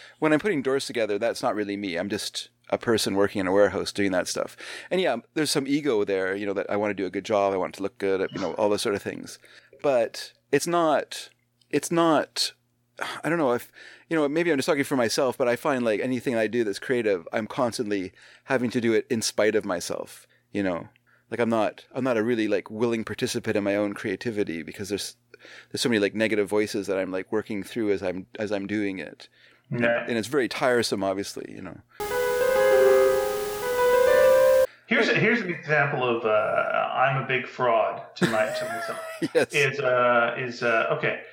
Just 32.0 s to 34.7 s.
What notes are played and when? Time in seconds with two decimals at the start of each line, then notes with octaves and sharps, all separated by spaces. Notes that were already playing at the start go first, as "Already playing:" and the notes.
Already playing: G#4
32.11 B4
32.41 C5
32.56 G#4
32.71 G4
32.86 G#4
33.62 B4
33.78 B4
33.93 C5
34.07 D5
34.23 C5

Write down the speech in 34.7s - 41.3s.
Here's a, here's an example of uh, I'm a big fraud to my to myself. Yes. is uh, is uh, okay.